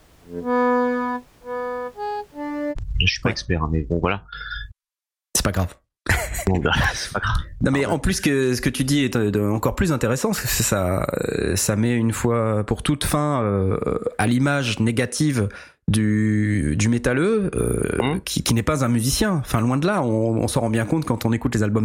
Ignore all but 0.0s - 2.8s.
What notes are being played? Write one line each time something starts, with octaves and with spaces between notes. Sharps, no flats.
F2
B3
B3
G#4
D4